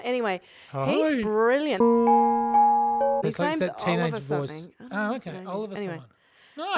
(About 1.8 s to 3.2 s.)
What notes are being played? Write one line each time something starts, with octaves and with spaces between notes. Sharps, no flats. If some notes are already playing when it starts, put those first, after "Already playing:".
Already playing: A#3 B5
G#5
G#5
C#5